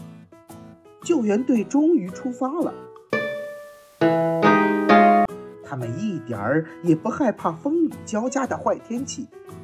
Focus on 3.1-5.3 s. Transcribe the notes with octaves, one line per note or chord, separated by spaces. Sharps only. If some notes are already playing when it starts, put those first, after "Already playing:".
D5
E3
G#3 D#4 G4
G#3 F4 C#5 D#5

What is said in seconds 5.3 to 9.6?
他们一点儿也不害怕风雨交加的坏天气，